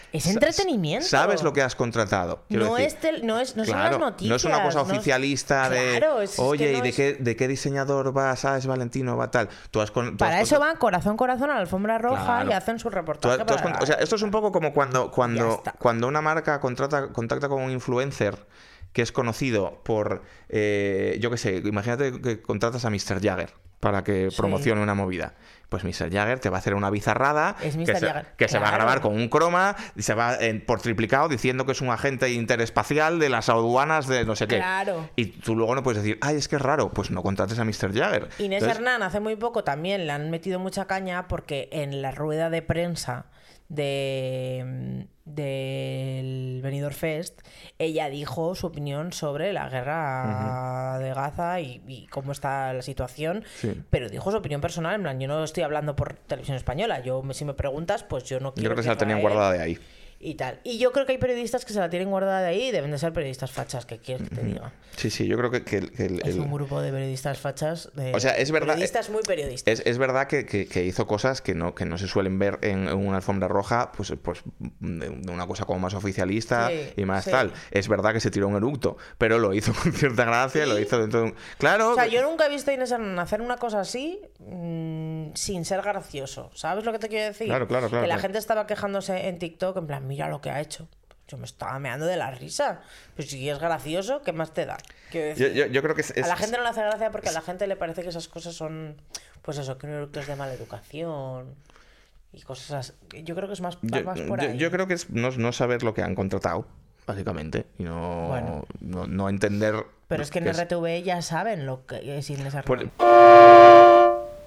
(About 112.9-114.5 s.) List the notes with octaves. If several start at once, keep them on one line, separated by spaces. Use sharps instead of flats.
F4 D5